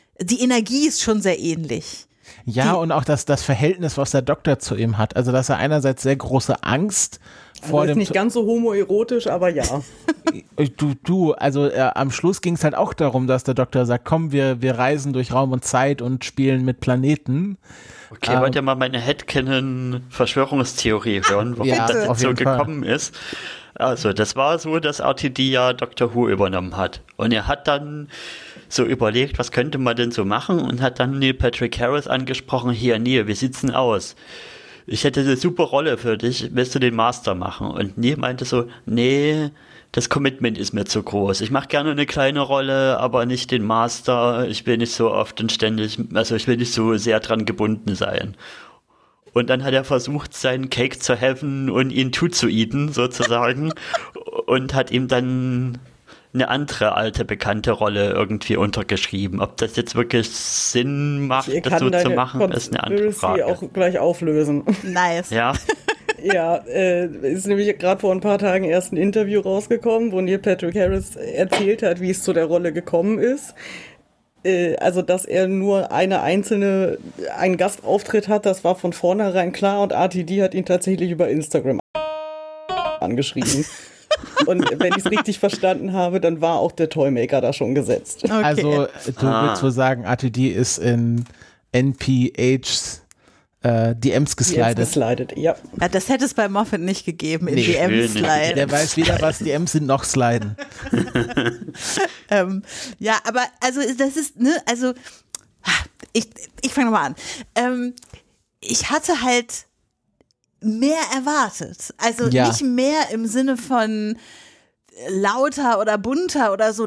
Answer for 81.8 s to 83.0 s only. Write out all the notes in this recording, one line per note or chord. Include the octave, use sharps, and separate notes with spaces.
D#4
F#4
F4
D#4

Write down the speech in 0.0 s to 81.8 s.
die Energie ist schon sehr ähnlich. Ja, Die- und auch das, das Verhältnis, was der Doktor zu ihm hat. Also, dass er einerseits sehr große Angst vor Also ist dem. nicht ganz so homoerotisch, aber ja. du, du, also äh, am Schluss ging es halt auch darum, dass der Doktor sagt, komm, wir, wir reisen durch Raum und Zeit und spielen mit Planeten. Okay, Ähm. wollt ihr mal meine Headcanon-Verschwörungstheorie hören, warum Ja, das jetzt so jeden Fall. gekommen ist? Also, das war so, dass RTD ja Doctor Who übernommen hat. Und er hat dann so überlegt, was könnte man denn so machen und hat dann Neil Patrick Harris angesprochen, hier Neil, wie sieht's denn aus? Ich hätte eine super Rolle für dich, willst du den Master machen? Und Neil meinte so, nee, das Commitment ist mir zu groß. Ich mache gerne eine kleine Rolle, aber nicht den Master. Ich will nicht so oft und ständig, also ich will nicht so sehr dran gebunden sein. Und dann hat er versucht, seinen Cake zu helfen und ihn to zu eaten, sozusagen. und hat ihm dann eine andere alte bekannte Rolle irgendwie untergeschrieben. Ob das jetzt wirklich Sinn macht, Ich das so zu machen, ist eine andere Frage. auch gleich auflösen. Nice. Ja, Ja, äh, ist nämlich gerade vor ein paar Tagen erst ein Interview rausgekommen, wo Neil Patrick Harris erzählt hat, wie es zu der Rolle gekommen ist. Äh, also, dass er nur eine einzelne, einen Gastauftritt hat, das war von vornherein klar und RTD hat ihn tatsächlich über Instagram